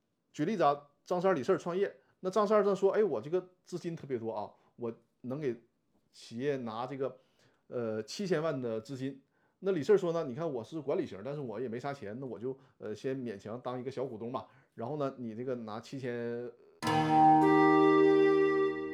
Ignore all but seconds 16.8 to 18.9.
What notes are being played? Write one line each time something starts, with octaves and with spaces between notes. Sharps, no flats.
D#2 D#3
G4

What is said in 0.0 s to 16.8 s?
举例子啊，张三李四创业，那张三他说，哎，我这个资金特别多啊，我能给企业拿这个呃七千万的资金。那李四说呢，你看我是管理型，但是我也没啥钱，那我就呃先勉强当一个小股东吧。然后呢，你这个拿七千，